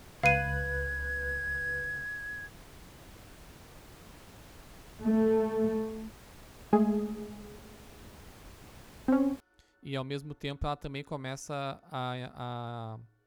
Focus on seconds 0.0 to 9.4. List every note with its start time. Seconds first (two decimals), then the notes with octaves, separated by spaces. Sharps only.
0.23 C#2 B4 F5 F#6 G#6 D#7
5.04 A3
6.73 G#3 A3 G#4
9.08 C4 C#4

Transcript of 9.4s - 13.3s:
E ao mesmo tempo ela também começa a, a,